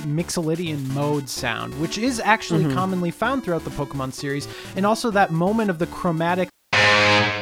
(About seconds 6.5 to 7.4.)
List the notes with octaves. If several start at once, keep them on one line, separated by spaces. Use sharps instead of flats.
G#2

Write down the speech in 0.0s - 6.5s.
Mixolydian mode sound, which is actually commonly found throughout the Pokemon series, and also that moment of the chromatic